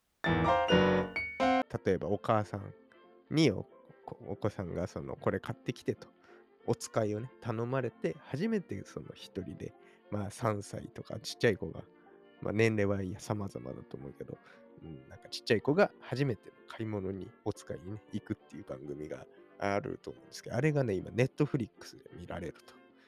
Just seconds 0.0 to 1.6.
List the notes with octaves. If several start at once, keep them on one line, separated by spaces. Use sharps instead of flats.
G#1 E2 A6
C5 F5 G5 A#5 D6
F#1 F#3 D4 B4 F#6 F7
C#7
C4 F5 F#5